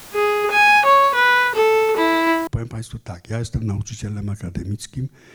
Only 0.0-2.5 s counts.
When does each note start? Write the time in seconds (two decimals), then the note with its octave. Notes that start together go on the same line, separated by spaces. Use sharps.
0.14 G#4
0.51 G#5
0.85 C#5
1.15 B4
1.56 A4
1.97 E4